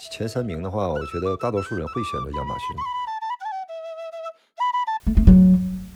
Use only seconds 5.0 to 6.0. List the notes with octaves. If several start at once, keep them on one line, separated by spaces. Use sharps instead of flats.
A3
A3
F#3